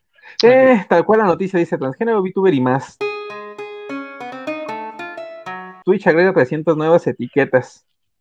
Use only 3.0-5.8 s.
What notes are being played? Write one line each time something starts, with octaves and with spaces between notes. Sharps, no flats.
G#4
G#3
G#4
C#4
B3
C4
D#4
A3
F4
E5
F#3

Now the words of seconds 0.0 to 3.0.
Eh, tal cual la noticia dice transgénero, VTuber y más.